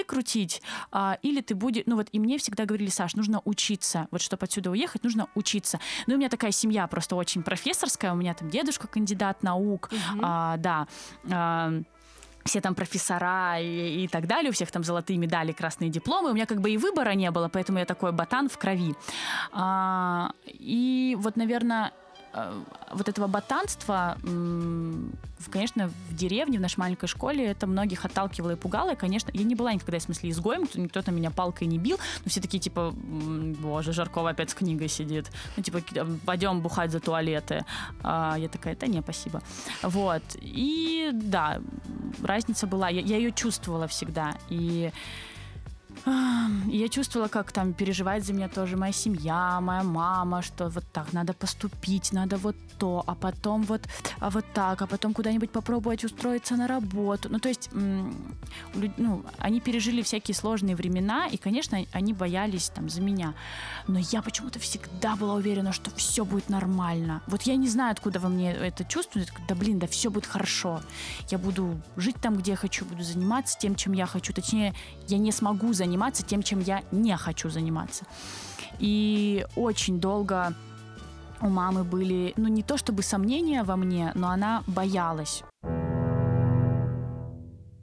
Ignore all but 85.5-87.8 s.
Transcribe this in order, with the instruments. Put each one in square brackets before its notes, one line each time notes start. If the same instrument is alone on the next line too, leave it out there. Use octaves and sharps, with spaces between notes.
[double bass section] G1 E2 B2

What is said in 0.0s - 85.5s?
крутить, а, или ты будешь... Ну вот и мне всегда говорили, Саш, нужно учиться. Вот чтобы отсюда уехать, нужно учиться. Ну у меня такая семья просто очень профессорская. У меня там дедушка кандидат наук, угу. а, да. А, все там профессора и, и так далее, у всех там золотые медали, красные дипломы. У меня как бы и выбора не было, поэтому я такой ботан в крови. А, и вот, наверное, вот этого ботанства, конечно, в деревне, в нашей маленькой школе это многих отталкивало и пугало. И, конечно, я не была никогда, в смысле, изгоем, никто там меня палкой не бил, но все такие, типа, боже, Жаркова опять с книгой сидит. Ну, типа, пойдем бухать за туалеты. А я такая, да не, спасибо. Вот. И да, разница была, я, я ее чувствовала всегда. И я чувствовала, как там переживает за меня тоже моя семья, моя мама, что вот так надо поступить, надо вот то, а потом вот, а вот так, а потом куда-нибудь попробовать устроиться на работу. Ну, то есть, ну, они пережили всякие сложные времена, и, конечно, они боялись там за меня. Но я почему-то всегда была уверена, что все будет нормально. Вот я не знаю, откуда во мне это чувствует. Да, блин, да все будет хорошо. Я буду жить там, где я хочу, буду заниматься тем, чем я хочу. Точнее, я не смогу заниматься тем, чем я не хочу заниматься. И очень долго у мамы были, ну, не то чтобы сомнения во мне, но она боялась,